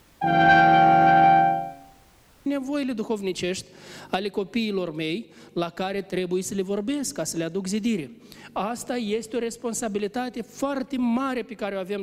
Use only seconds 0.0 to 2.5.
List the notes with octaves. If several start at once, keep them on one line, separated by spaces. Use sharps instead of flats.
F#1 E3 C#4 F5 G5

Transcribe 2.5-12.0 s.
nevoile duhovnicești ale copiilor mei la care trebuie să le vorbesc ca să le aduc zidire. Asta este o responsabilitate foarte mare pe care o avem,